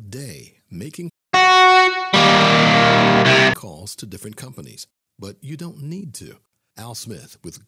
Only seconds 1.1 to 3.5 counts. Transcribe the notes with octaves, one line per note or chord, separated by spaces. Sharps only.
F#4
G3 A#3
C2 C3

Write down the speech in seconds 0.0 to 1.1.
day making